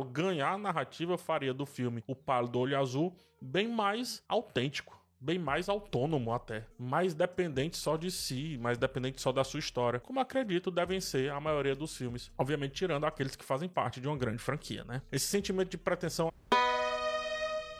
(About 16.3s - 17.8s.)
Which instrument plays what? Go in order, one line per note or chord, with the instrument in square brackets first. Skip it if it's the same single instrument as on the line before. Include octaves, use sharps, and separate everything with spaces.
[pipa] B3 [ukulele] B4 [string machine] D#5